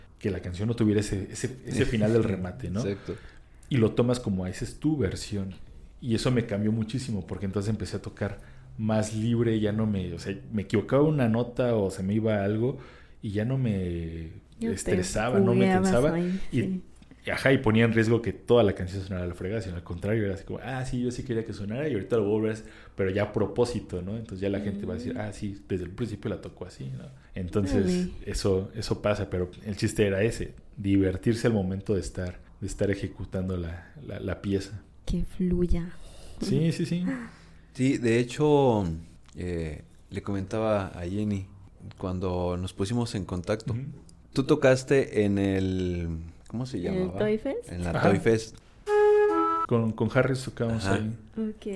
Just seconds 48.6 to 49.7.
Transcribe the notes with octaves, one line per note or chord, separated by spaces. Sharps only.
G#4
E4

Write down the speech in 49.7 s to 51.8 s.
Con, con Harris tocamos Ajá. ahí. Ok.